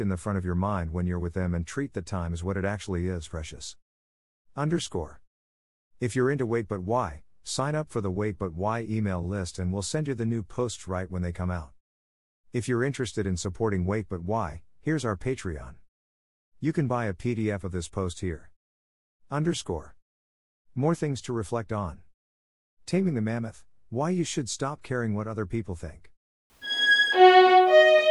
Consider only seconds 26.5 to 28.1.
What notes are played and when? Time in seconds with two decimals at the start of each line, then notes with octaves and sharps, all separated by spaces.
26.67 G#6
27.17 F#4
27.68 D#5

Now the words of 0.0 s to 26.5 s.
in the front of your mind when you're with them and treat the time as what it actually is precious. Underscore. If you're into Wait But Why, sign up for the Wait But Why email list and we'll send you the new posts right when they come out. If you're interested in supporting Wait But Why, here's our Patreon. You can buy a PDF of this post here. Underscore. More things to reflect on. Taming the Mammoth Why you should stop caring what other people think.